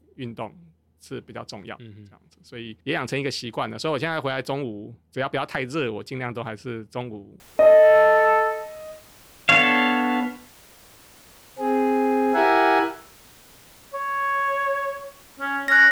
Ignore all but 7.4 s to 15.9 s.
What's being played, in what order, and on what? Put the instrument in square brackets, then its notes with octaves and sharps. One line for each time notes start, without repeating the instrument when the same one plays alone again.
[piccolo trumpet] A4 [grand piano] D#5
[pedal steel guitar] B3 D4 A4 C#5 F5
[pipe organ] C4 G#4
E4 G4 A#4 E5 F#5 G#5
[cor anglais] C#5
C#4
[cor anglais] C#4 [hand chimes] F#6 A#6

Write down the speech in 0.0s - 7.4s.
运动是比较重要，嗯，这样子，所以也养成一个习惯了。所以我现在回来中午，只要不要太热，我尽量都还是中午。